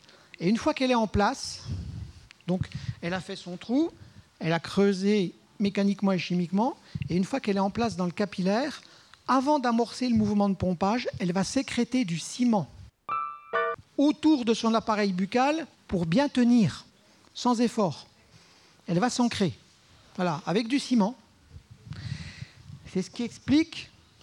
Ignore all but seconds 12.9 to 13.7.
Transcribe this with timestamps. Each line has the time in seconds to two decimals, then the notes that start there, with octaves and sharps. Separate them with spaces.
13.09 D6 E6
13.53 A#4 E5 C#6 D6 F#6 A6